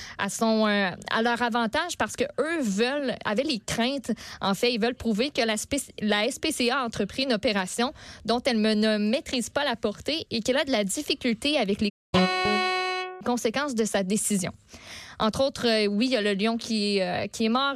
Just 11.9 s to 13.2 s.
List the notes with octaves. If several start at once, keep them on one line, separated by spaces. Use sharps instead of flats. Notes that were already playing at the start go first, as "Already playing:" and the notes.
F#3 F#4
G#3